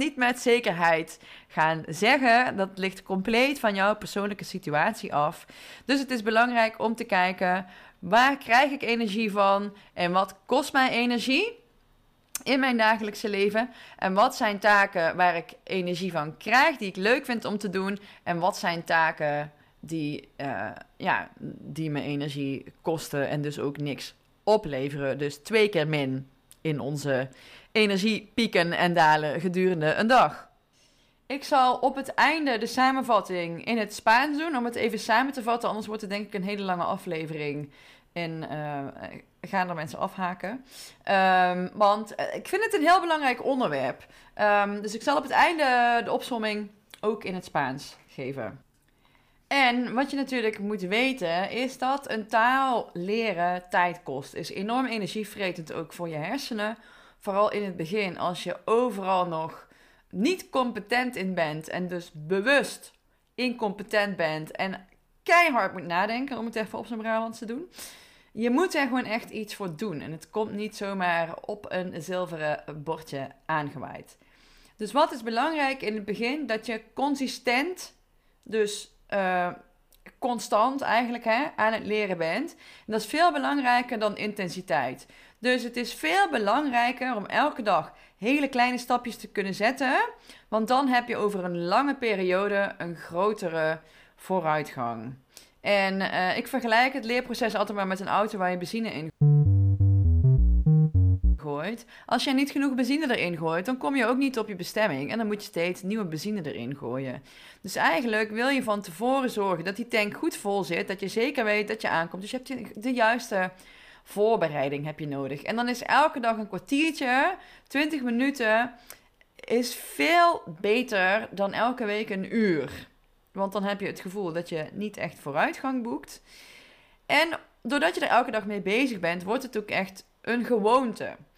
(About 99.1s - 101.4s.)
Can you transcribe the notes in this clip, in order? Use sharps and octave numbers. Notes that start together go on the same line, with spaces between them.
D3
G2
G2
E2
C3
A#1
D#3
F#2
A#1